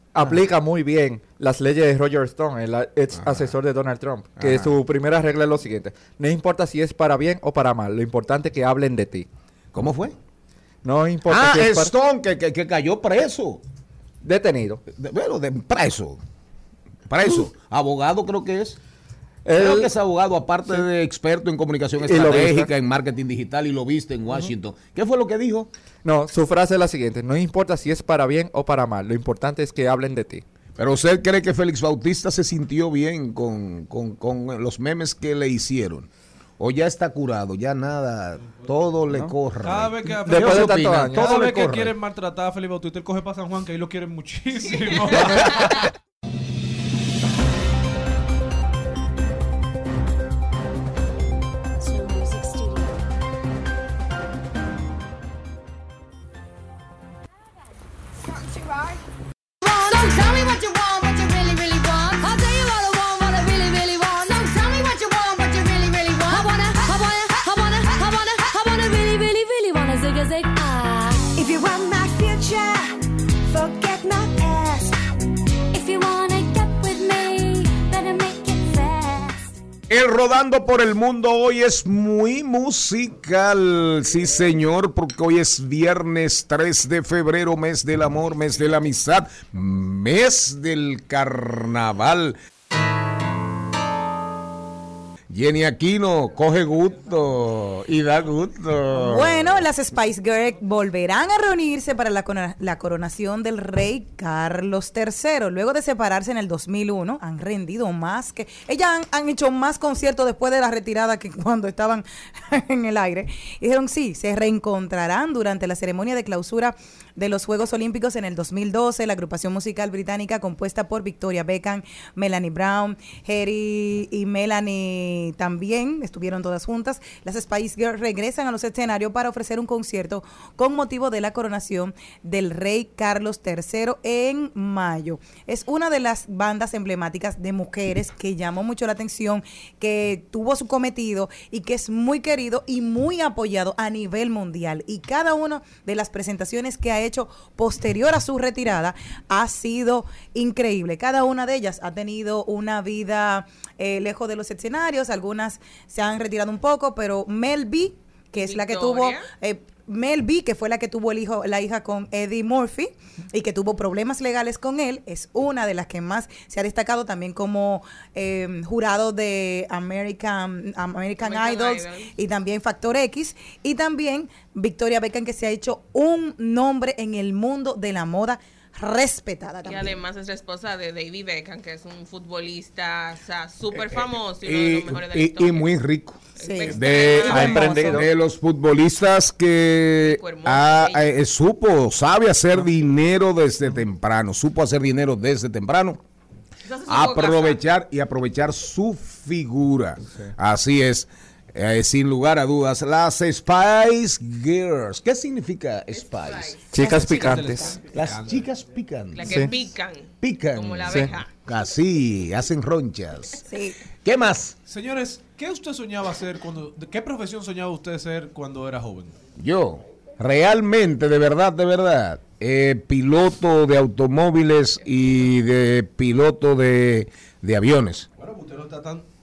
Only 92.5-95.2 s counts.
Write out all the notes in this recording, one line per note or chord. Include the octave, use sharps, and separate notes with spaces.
A2 D#3 E4 G#4 B4 C#5
F2
D#4 G#4 A4 D5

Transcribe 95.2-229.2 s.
Jenny Aquino coge gusto y da gusto. Bueno, las Spice Girls volverán a reunirse para la, corona- la coronación del rey Carlos III. Luego de separarse en el 2001, han rendido más que... Ellas han hecho más conciertos después de la retirada que cuando estaban en el aire. Y dijeron, sí, se reencontrarán durante la ceremonia de clausura de los Juegos Olímpicos en el 2012. La agrupación musical británica compuesta por Victoria Beckham, Melanie Brown, Harry y Melanie también estuvieron todas juntas. Las Spice Girls regresan a los escenarios para ofrecer un concierto con motivo de la coronación del rey Carlos III en mayo. Es una de las bandas emblemáticas de mujeres que llamó mucho la atención, que tuvo su cometido y que es muy querido y muy apoyado a nivel mundial. Y cada una de las presentaciones que ha hecho posterior a su retirada ha sido increíble. Cada una de ellas ha tenido una vida eh, lejos de los escenarios, algunas se han retirado un poco, pero Mel B, que es la que tuvo... Eh, Mel B, que fue la que tuvo el hijo, la hija con Eddie Murphy y que tuvo problemas legales con él, es una de las que más se ha destacado también como eh, jurado de American, American, American Idols Idol. y también Factor X y también Victoria Beckham que se ha hecho un nombre en el mundo de la moda respetada Y también. además es la esposa de David Beckham, que es un futbolista, o sea, súper Eh, famoso y uno de Y, los mejores de la y- y muy rico. Sí. De, Ha emprendido. de los futbolistas que eh, supo, sabe hacer dinero desde temprano, supo hacer dinero desde temprano, Entonces, aprovechar y aprovechar su figura. Así es. Eh, sin lugar a dudas, las Spice Girls. ¿Qué significa Spice? Chicas picantes. Las chicas pican. La que Sí. pican. Pican. Como la Sí. abeja. Así, hacen ronchas. Sí. ¿Qué más? Señores, ¿qué usted soñaba hacer cuando... de ¿Qué profesión soñaba usted ser cuando era joven? Yo, realmente, de verdad, de verdad, eh, piloto de automóviles y de piloto de, de aviones. Bueno, pues usted no está tan,